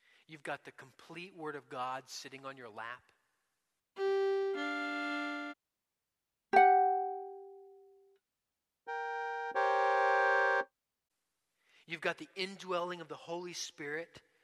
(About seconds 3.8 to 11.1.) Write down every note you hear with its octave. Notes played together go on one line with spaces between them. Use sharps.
G4
D4 F5
G4 F#5
A#4 G5
G4 A#4 C5 C#5 G5